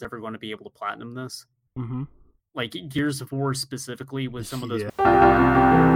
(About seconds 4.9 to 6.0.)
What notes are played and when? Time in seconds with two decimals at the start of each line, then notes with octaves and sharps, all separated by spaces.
4.99 G4
5.05 C2 F4
5.13 G4
5.22 C2 F4
5.30 G4
5.38 C3 F4
5.55 C3 G4
5.71 E3 A4